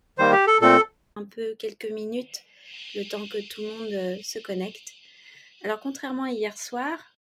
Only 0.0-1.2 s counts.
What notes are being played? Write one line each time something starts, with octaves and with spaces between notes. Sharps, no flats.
D#3 G3 A#3 C5
G4
A4
A#2 A3 C4 A4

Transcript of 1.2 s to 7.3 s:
un peu quelques minutes, le temps que tout le monde se connecte. Alors, contrairement à hier soir,